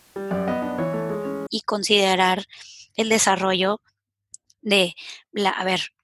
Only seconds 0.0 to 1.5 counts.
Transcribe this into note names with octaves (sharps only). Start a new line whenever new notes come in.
G3
F#2 D5
B3 D#5
D4 D#5
E3 C#5
A3
G#3
C#4